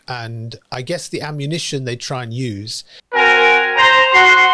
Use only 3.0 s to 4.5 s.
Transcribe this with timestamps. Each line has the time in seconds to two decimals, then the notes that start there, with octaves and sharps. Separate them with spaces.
3.14 C4 F#4 A#4 G#5
3.77 C5 A#5
4.13 F#4 C6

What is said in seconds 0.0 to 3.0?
and I guess the ammunition they try and use